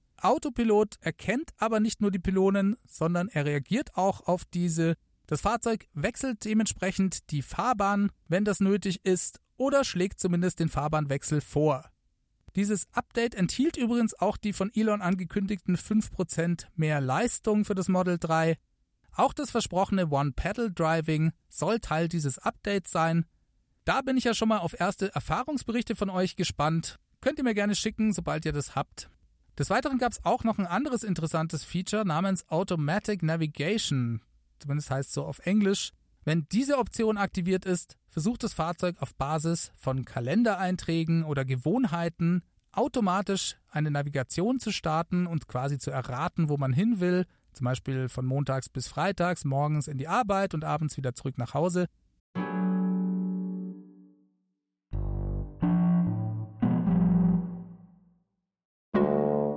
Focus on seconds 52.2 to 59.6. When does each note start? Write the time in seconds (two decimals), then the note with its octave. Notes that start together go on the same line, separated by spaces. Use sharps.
52.35 F#3 A3 B3 D4 G4 G#4
54.93 G1
55.62 F3 D4
56.06 A2
56.62 B2 F3 G#3 B3
56.86 A1 F3 G3
58.94 D2 G3 G#3 F#4